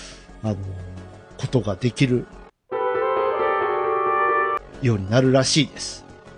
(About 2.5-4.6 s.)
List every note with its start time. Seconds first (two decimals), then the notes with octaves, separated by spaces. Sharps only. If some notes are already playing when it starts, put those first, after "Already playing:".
2.71 G4 A4 B4
2.94 G4 A4
3.01 C5
3.16 G#4 A#4
3.32 D5
3.39 G4 A4
3.61 F#4 G#4 D5
3.84 G4 A4
4.06 G4 A4
4.18 A#4
4.28 G4 A4
4.41 A4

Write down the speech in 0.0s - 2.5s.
あのことができる